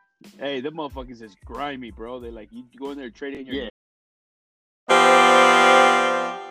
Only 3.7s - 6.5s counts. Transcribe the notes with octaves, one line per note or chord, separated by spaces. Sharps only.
F3 B3 C4 G4 D5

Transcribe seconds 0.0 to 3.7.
hey, the motherfuckers is grimy, bro. They like you go in there trading your yeah.